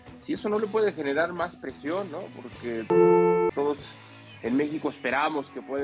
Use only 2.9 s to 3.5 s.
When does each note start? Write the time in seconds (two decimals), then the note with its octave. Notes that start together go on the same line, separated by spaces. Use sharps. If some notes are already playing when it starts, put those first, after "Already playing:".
Already playing: F3 A4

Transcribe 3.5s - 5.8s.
todos en México esperamos que pueda